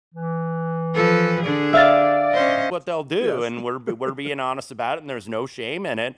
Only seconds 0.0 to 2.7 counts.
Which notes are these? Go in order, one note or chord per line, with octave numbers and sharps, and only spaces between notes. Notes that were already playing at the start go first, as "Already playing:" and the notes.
E3
F3 A4 B4
D3 D4 G#4
D5 E5 F5 A6
C#4 C5 D#5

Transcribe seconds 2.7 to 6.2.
what they'll do. Yes. And we're, we're being honest about it. And there's no shame in it.